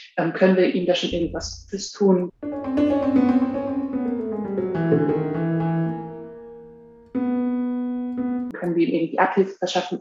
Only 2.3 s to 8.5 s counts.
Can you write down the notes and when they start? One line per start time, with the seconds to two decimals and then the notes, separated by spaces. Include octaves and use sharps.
2.43 D4
2.52 C#4
2.64 C4
2.77 D4
2.90 C#4
3.03 C4
3.16 B3
3.29 C4
3.42 C4
3.54 C#4
3.67 C4
3.93 B3
4.05 A#3
4.19 A3
4.32 G#3
4.45 G3
4.58 F#3
4.75 E3
4.92 D3
5.09 D#3
5.34 E3
5.60 E3
5.86 A#3
7.15 B3
8.17 B3